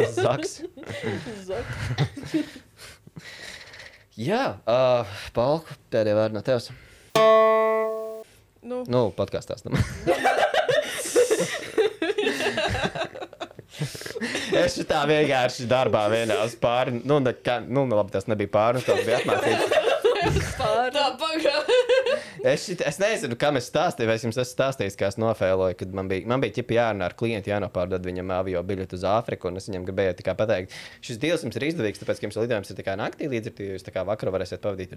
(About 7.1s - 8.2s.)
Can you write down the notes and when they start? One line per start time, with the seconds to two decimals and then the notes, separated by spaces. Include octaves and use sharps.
7.15 A3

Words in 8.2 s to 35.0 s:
Nu, Nu, podkāstās. Nu. es tā vienkārši darbā vienā uz pāri. Nu, ne, nu labi, tas nebija pāri, tas bija apmācības. Tā pagāja. Es, šit, es nezinu, kam es stāstīju, vai es jums esmu stāstījis, kā es nofēloju, kad man bija, man bija ķipi jārunā ar klientu, jānopārdod viņam avio biļeti uz Āfriku, un es viņam gribēju kā pateikt, šis deals jums ir izdevīgs, tāpēc, ka jums lidojums ir kā naktī, līdz ar to jūs tā kā vakarā varēsiet pavadīt